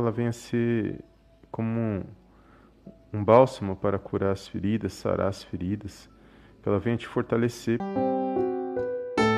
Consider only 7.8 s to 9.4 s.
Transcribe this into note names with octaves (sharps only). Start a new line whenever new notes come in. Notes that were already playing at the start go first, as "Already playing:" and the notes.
Already playing: G3 G4
C4
F#4
B4
A2 A4